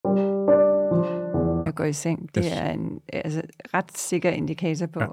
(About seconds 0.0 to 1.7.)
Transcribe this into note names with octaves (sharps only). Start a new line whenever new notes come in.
G3
D4
F3
E2